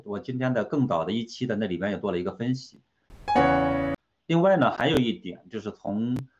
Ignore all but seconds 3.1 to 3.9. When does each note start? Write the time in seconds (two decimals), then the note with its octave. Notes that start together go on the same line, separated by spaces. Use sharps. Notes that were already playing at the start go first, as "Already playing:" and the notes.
3.28 G#5
3.35 E2 C#3 E3 C#5 F#5